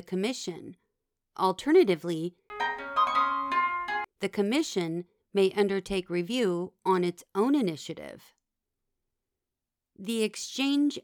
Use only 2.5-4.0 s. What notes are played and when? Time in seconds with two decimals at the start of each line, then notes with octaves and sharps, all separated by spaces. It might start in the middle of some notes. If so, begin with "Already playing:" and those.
Already playing: G#4
2.60 G5 A#5
2.78 C#4
2.96 C6 D#6
3.07 C#6
3.15 C#4 C6 D#6
3.52 F4
3.88 G#4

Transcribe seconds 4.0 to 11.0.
the Commission may undertake review on its own initiative. The Exchange